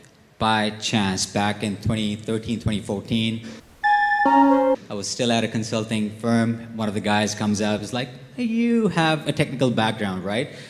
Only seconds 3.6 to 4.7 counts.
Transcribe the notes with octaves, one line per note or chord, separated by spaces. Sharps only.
G#5 A6
C#4 A#5
C5